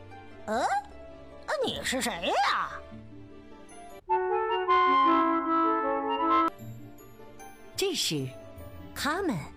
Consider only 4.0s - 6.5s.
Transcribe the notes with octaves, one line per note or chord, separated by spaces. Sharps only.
F#4 A5
A4 G#5
F#4 A#5
F#4 C6
C#4
E4
C#4
E4
A4
C#4
A4
A#5
E4 B5
C6